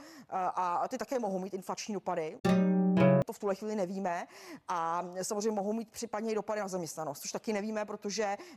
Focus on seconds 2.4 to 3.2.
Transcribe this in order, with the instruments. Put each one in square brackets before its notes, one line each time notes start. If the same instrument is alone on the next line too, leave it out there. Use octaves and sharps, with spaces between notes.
[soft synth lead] F#3 [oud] G3 D#4
[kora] C#3 E3